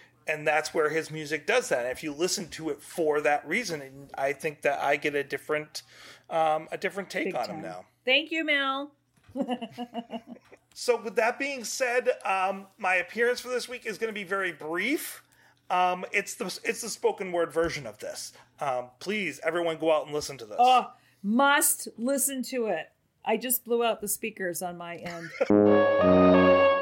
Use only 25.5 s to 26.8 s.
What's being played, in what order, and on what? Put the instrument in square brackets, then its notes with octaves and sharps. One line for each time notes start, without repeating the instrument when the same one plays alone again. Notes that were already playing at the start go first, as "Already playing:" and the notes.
Already playing: [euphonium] G#2
[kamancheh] C#5
[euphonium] F#2 [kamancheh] D#5
[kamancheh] C#5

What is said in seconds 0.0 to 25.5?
And that's where his music does that. And if you listen to it for that reason, I think that I get a different um, a different take Big on time. him now. Thank you, Mel. So, with that being said, um, my appearance for this week is going to be very brief. Um, it's the it's the spoken word version of this. Um, please, everyone, go out and listen to this. Oh, must listen to it. I just blew out the speakers on my end.